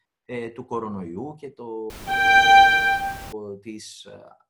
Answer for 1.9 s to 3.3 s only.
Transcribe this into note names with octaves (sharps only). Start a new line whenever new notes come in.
G5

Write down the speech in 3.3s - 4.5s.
της